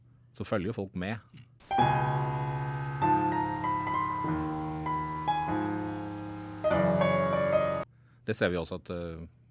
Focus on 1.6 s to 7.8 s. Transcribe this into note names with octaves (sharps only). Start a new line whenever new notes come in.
G5
C#2 B2 G#5
G#2 F3 A5
A#5
B5
B5
C6
D#2 D#3
B5
G#5
G#2 F3
D#5
F#2 C#3 E3 D5
C#5
D5
D#5